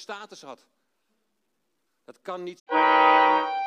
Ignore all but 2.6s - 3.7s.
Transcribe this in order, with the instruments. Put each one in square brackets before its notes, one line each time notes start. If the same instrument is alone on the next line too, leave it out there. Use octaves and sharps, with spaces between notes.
[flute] D#4 [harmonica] A#4 C#5 [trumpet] B4 [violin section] G5